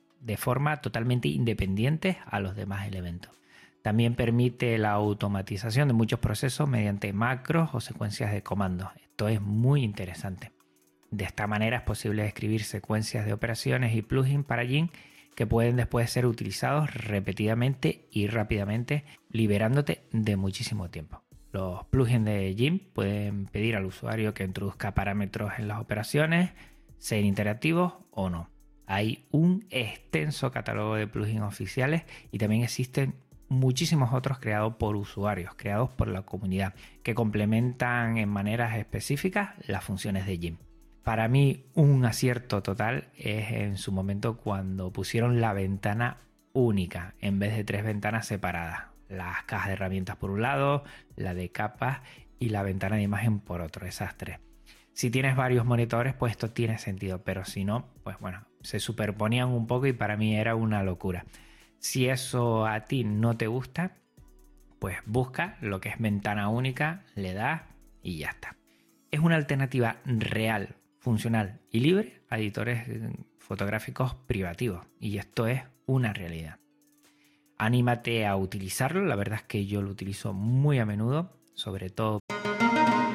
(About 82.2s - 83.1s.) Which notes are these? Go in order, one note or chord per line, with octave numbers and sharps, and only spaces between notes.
G#3
G#3
A#3
D#4
A#3
G#3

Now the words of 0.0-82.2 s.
de forma totalmente independiente a los demás elementos. También permite la automatización de muchos procesos mediante macros o secuencias de comandos. Esto es muy interesante. De esta manera es posible escribir secuencias de operaciones y plugins para Jin que pueden después ser utilizados repetidamente y rápidamente, liberándote de muchísimo tiempo. Los plugins de Jim pueden pedir al usuario que introduzca parámetros en las operaciones, sean interactivos o no. Hay un extenso catálogo de plugins oficiales y también existen muchísimos otros creados por usuarios, creados por la comunidad, que complementan en maneras específicas las funciones de Jim. Para mí un acierto total es en su momento cuando pusieron la ventana única en vez de tres ventanas separadas. Las cajas de herramientas por un lado, la de capas y la ventana de imagen por otro, esas tres. Si tienes varios monitores, pues esto tiene sentido, pero si no, pues bueno, se superponían un poco y para mí era una locura. Si eso a ti no te gusta, pues busca lo que es ventana única, le das y ya está. Es una alternativa real funcional y libre a editores fotográficos privativos. Y esto es una realidad. Anímate a utilizarlo, la verdad es que yo lo utilizo muy a menudo, sobre todo